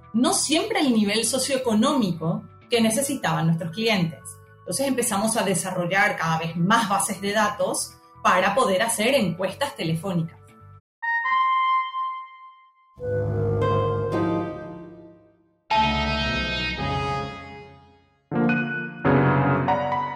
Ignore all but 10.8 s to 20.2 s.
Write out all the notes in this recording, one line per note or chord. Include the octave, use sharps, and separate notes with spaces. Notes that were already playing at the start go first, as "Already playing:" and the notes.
A#5
C6
G#1 D2 B4
A#4
C5
F3 D#4 E4 G4
C#2 D3 A3 D#4 E5 A5
B1 F3
F2 C#3 G#3 G#4
D3 F3 A#3
F#6 D#7
C2 F#2 C#3 B3 D4 G#6
D5 F#5 A#5 B5
B5